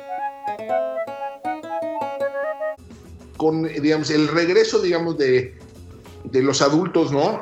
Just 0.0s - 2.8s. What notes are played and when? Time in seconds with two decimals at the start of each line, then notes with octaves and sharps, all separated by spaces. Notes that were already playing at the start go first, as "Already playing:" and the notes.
Already playing: C#4
0.09 F#5
0.19 G#5
0.44 G#5
0.47 G#3
0.59 A3
0.69 C4 F#5
0.95 E5
1.07 C#4
1.20 G#5
1.44 D#4 F#5
1.63 E4
1.70 G#5
1.82 D#4
1.95 A5
2.01 C#4
2.19 C#4 C#5
2.32 C#5
2.44 D#5
2.60 D#5